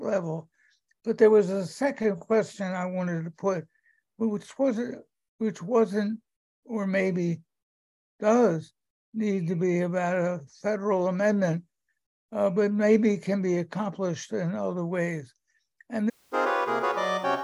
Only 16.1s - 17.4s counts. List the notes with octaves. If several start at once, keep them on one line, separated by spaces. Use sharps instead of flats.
C4 D#4 F4 G#4 A#4 C5
F4 G4 B4 C#5
C3 A#3 G#4 A#4
F4 F#4 G#4 B4 C#5
F#3 D5 D#5 D6
C3 C#4 F#4 C#5 G5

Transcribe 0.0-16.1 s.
level, But there was a second question I wanted to put, which wasn't, which wasn't, or maybe does need to be about a federal amendment, uh, but maybe can be accomplished in other ways. And